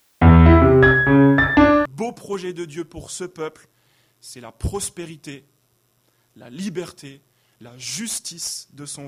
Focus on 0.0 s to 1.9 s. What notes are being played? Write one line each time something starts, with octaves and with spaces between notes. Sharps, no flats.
E2
E4
C3
G#6
C#3
A6
D4